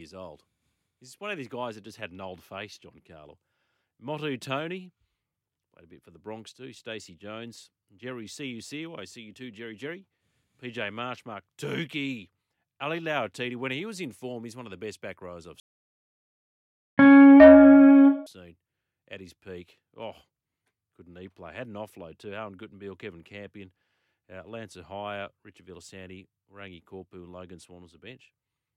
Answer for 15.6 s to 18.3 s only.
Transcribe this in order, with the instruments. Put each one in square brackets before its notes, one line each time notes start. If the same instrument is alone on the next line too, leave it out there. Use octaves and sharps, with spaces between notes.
[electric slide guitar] C#4
[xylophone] D#5